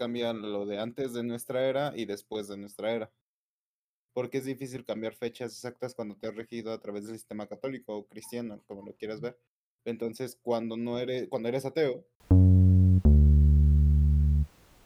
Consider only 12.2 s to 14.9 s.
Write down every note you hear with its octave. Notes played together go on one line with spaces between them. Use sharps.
F#2
D2